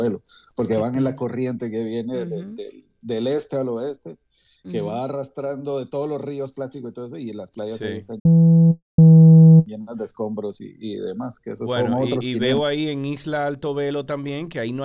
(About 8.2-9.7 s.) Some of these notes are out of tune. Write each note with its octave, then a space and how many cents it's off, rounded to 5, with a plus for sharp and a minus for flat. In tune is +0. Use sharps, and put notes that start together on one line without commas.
E3 +5
E3 -35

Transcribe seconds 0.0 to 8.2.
Velo, porque van en la corriente que viene del este al oeste que va arrastrando de todos los ríos plásticos y todo eso, y las playas están